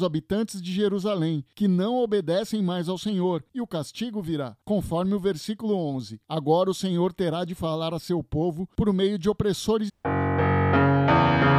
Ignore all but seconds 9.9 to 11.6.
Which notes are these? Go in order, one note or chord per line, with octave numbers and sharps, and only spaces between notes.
F#1
F#1
C#3
E2
C#3